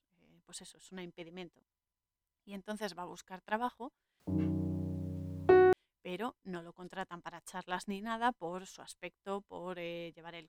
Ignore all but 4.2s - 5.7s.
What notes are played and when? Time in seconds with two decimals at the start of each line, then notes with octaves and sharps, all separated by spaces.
4.27 F#2 D#3
5.49 F#4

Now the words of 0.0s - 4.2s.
eh, pues eso, es un impedimento. Y entonces va a buscar trabajo,